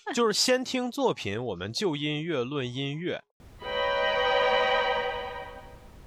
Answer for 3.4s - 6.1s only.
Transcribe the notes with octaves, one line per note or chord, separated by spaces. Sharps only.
B4 C#5 D#5 G5 A#5 B5